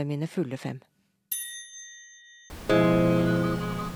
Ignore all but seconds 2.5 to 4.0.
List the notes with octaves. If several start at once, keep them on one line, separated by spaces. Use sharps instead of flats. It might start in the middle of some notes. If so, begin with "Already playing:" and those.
B2 F3 G#3 E4 C5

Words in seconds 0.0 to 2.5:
ved mine fulle fem.